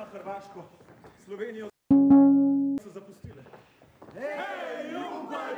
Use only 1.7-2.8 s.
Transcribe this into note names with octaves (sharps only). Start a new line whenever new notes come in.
C#4
C#4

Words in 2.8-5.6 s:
so zapustile.